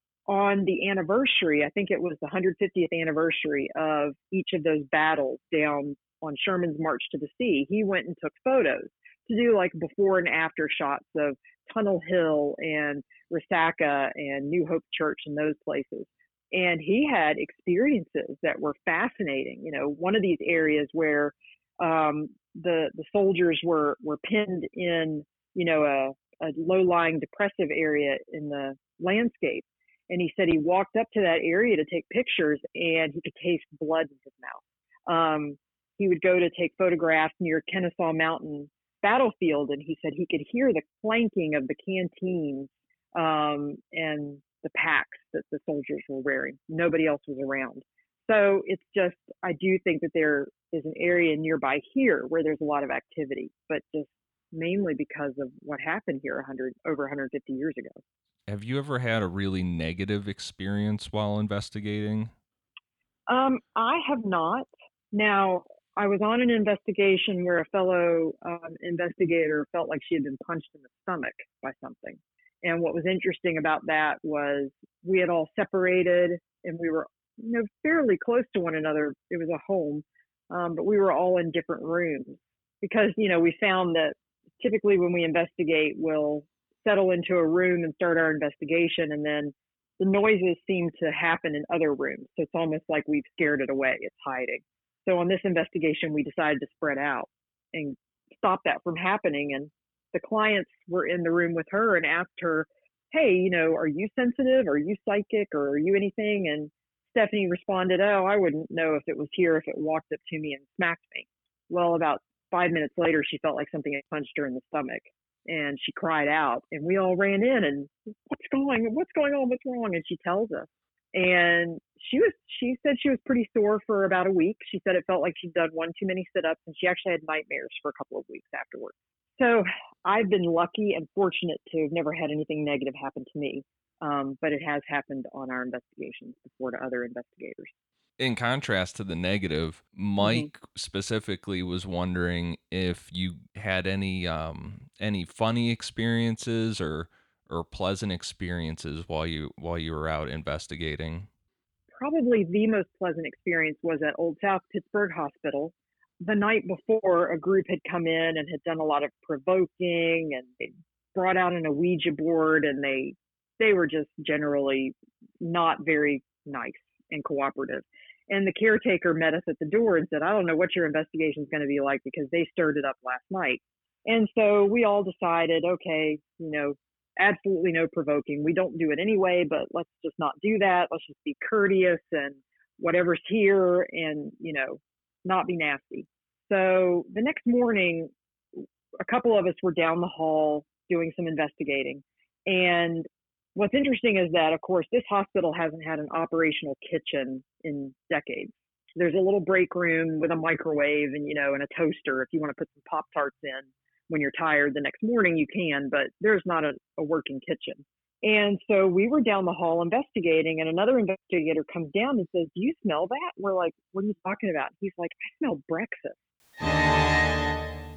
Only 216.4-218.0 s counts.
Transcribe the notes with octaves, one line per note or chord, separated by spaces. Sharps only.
D#2 D3 D#5 G#5 A5 A#6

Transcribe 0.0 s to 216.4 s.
on the anniversary, I think it was the 150th anniversary of each of those battles down on Sherman's March to the Sea, he went and took photos to do like before and after shots of Tunnel Hill and Resaca and New Hope Church and those places and he had experiences that were fascinating. You know, one of these areas where um, the the soldiers were were pinned in, you know, a, a low lying depressive area in the landscape, and he said he walked up to that area to take pictures, and he could taste blood in his mouth. Um, he would go to take photographs near Kennesaw Mountain battlefield, and he said he could hear the clanking of the canteens um, and the packs that the soldiers were wearing. Nobody else was around. So it's just, I do think that there is an area nearby here where there's a lot of activity, but just mainly because of what happened here 100 over 150 years ago. Have you ever had a really negative experience while investigating? Um, I have not. Now, I was on an investigation where a fellow um, investigator felt like she had been punched in the stomach by something. And what was interesting about that was we had all separated and we were, you know, fairly close to one another. It was a home, um, but we were all in different rooms because, you know, we found that typically when we investigate, we'll settle into a room and start our investigation and then the noises seem to happen in other rooms. So it's almost like we've scared it away. It's hiding. So on this investigation, we decided to spread out and stop that from happening. And the clients were in the room with her and asked her, Hey, you know, are you sensitive? Are you psychic or are you anything? And Stephanie responded, Oh, I wouldn't know if it was here if it walked up to me and smacked me. Well, about five minutes later, she felt like something had punched her in the stomach and she cried out and we all ran in and what's going what's going on what's wrong and she tells us and she was she said she was pretty sore for about a week she said it felt like she'd done one too many sit-ups and she actually had nightmares for a couple of weeks afterwards so I've been lucky and fortunate to have never had anything negative happen to me. Um, but it has happened on our investigations before to other investigators. In contrast to the negative, Mike mm-hmm. specifically was wondering if you had any um, any funny experiences or or pleasant experiences while you while you were out investigating. Probably the most pleasant experience was at Old South Pittsburg Hospital the night before, a group had come in and had done a lot of provoking, and they brought out an Ouija board, and they they were just generally not very nice and cooperative. And the caretaker met us at the door and said, "I don't know what your investigation is going to be like because they stirred it up last night." And so we all decided, okay, you know, absolutely no provoking. We don't do it anyway, but let's just not do that. Let's just be courteous and whatever's here and, you know, not be nasty. So the next morning, a couple of us were down the hall doing some investigating. And what's interesting is that, of course, this hospital hasn't had an operational kitchen in decades. There's a little break room with a microwave and, you know, and a toaster. If you want to put some Pop Tarts in when you're tired the next morning, you can, but there's not a, a working kitchen. And so we were down the hall investigating, and another investigator comes down and says, Do you smell that? We're like, What are you talking about? He's like, I smell breakfast.